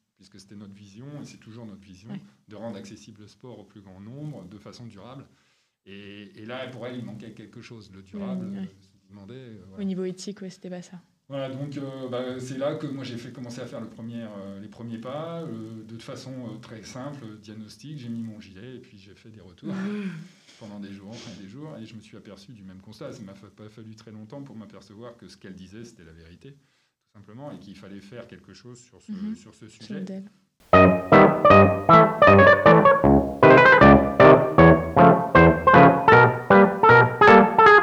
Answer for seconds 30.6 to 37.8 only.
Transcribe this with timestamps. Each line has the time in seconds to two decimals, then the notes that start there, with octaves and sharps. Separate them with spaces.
30.73 F#2 D#5
31.12 D#3 G3 B3 E5
31.45 D5
31.50 G2 D#5
31.89 E3 A3 E5
32.22 D5
32.27 G2 D#5
32.39 C#5
32.47 D5
32.66 E3 A3 D5
32.85 C#5
33.04 C#2
33.43 C3 D#3 B4
33.50 C5
33.57 B4
33.65 C5
33.72 B4
33.81 C#2 D5
34.20 C3 D#3 D5
34.58 E2 C#5
34.96 C#3 F3 A3
35.35 E2 C5
35.67 C5
35.73 C#3 F3 A3 B4
36.08 A4
36.12 B2 A#4
36.50 G3 A#3 B4
36.83 A4
36.89 B2 A#4
37.21 G#4
37.27 G3 A#3 A4
37.58 A4
37.66 G#4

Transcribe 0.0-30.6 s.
Puisque c'était notre vision, et c'est toujours notre vision, Ouais. de rendre accessible le sport au plus grand nombre de façon durable. Et, et là, pour elle, il manquait quelque chose. Le durable, Mm, euh, se demandait. euh, voilà. Au niveau éthique, ouais, c'était pas ça. Voilà, donc euh, bah, c'est là que moi j'ai fait commencer à faire le premier, euh, les premiers pas, euh, de façon très simple, diagnostic, j'ai mis mon gilet et puis j'ai fait des retours pendant des jours, enfin des jours, et je me suis aperçu du même constat. Ça m'a pas fallu très longtemps pour m'apercevoir que ce qu'elle disait c'était la vérité, tout simplement, et qu'il fallait faire quelque chose sur ce, sur ce Sur le sujet.